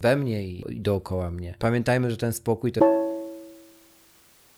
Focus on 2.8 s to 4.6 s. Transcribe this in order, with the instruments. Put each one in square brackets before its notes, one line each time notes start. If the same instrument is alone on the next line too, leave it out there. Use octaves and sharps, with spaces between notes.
[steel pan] E4 C#5 A5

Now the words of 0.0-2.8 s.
we mnie i, dookoła mnie. Pamiętajmy, że ten spokój to